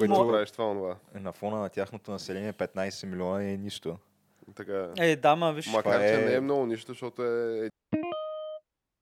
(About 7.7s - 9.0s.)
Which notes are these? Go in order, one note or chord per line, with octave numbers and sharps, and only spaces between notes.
D#4
F4
D#5